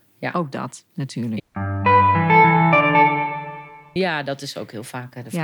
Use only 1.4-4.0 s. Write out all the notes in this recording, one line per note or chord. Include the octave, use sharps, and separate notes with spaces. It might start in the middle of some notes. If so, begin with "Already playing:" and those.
G2
G2 B4
E3
A4
E3
D3 D5
A4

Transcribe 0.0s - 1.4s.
Ja. Ook dat natuurlijk.